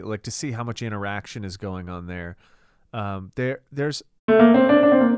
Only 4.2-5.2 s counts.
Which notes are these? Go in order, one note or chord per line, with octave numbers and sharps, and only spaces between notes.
A3
A#3
C4
D4
D4
C4
A#3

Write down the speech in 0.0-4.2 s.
like to see how much interaction is going on there. Um, there there's